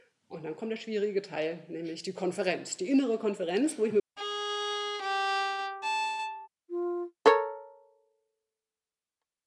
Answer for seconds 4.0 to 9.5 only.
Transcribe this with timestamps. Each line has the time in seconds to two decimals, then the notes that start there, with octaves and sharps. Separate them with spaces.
4.19 G#4
5.01 G4
5.83 A5
6.70 F4
7.26 A4 A#4 C#5